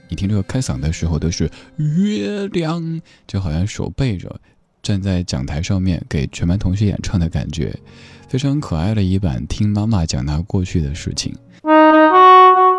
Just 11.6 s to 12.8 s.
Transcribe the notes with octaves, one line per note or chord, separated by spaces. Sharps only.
D#4
D#4
F#4
F#4